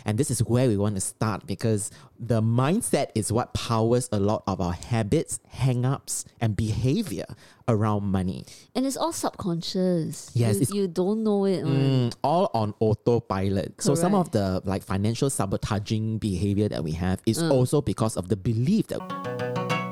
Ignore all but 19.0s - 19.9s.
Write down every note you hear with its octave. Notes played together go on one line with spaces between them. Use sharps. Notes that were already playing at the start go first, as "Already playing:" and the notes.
Already playing: F#3
C#4
B2
B2
F#3
F#3 C#5 E5